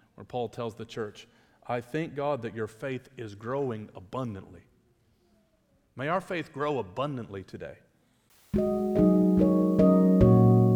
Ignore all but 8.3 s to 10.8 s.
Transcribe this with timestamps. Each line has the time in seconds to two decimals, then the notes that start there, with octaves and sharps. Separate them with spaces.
8.54 G#3 F#4 D#5
8.96 F#3 D#4 G#4 D#5
9.37 G#3 D#4 F#4 A#4 C#5
9.79 F#3 C#4 A#4 D#5
10.21 A#2 A#3 F#4 C#5